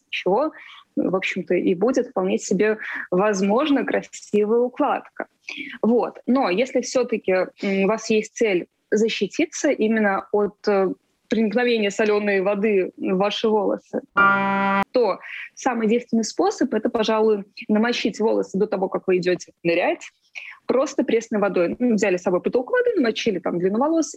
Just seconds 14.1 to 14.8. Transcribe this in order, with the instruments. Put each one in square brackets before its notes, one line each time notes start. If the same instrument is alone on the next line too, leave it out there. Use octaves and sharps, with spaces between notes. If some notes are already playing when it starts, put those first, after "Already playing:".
[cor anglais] G3 [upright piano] D6 F6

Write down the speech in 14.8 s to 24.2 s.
то самый действенный способ— это, пожалуй, намочить волосы до того, как вы идете нырять, просто пресной водой. Ну, взяли с собой поток воды, намочили там длину волос